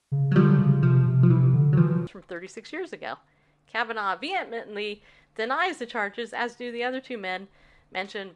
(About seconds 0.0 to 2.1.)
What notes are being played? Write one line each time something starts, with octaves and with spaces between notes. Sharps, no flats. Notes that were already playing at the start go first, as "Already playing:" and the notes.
C#3
F#3
D3 F3 G3
C#3
C3 F3
C3
F3
C3 E3
D3
F#3
E3 F3